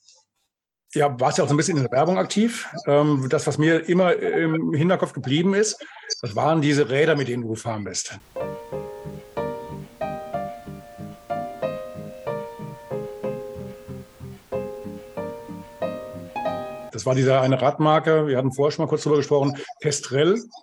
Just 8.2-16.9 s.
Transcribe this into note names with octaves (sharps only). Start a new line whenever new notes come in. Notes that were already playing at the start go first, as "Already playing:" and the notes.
C5
D#2 D3 G3 A#4 D5
D#2 D3 G3 G#4 C5
D#2 D3 G3
D#2 D3 G3 A#4 D5
D#2 D3 G3
D#2 D3 G3 D#5 G5
D#2 D3 G3 D5 F5
D#2 D3 G3
G2 D#3 G#3
G2 D#3 G#3 D5 F5
G2 D#3 G#3 C5 D#5
G2 D#3 G#3
C3 D#3 G#3 A#4 D5
C3 D#3 G#3
C3 D#3 G#3 G#4 C5
C3 D#3 G#3 G#4 C5
F2 C3 G3
F2 C3 G3
F2 C3 G3
F2 C3 G3 G#4 C5
G2 F3 G#3 D4
G2 F3 G#3 D4 A#4 D5
G2 F3 G#3 D4
G2 F3 G#3 D4 C5 D#5
G2 F3 C4
G#5
G2 F3 C4 D#5 G5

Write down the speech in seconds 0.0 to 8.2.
ja, warst ja auch so ein bisschen in der Werbung aktiv. Ähm, das, was mir immer im Hinterkopf geblieben ist, das waren diese Räder, mit denen du gefahren bist.